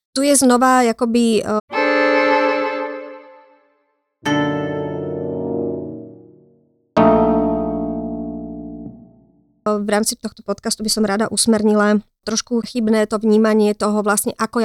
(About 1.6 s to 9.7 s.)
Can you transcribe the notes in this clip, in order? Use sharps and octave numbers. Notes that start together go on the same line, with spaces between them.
D4 G#4 A4 C5
F#2 A#2 D3 D#4 A4
A#1 A3 D#4